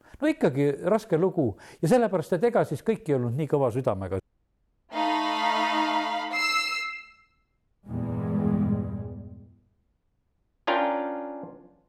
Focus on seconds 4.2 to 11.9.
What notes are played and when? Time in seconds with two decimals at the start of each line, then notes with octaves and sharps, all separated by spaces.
4.93 A3 D#4 F5 B5
6.31 E6 C7
7.86 E2 G2 A#2 G3 G#3
10.67 C#4 D4 F4 A#4 F5 G5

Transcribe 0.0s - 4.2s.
no ikkagi raske lugu ja sellepärast, et ega siis kõik ei olnud nii kõva südamega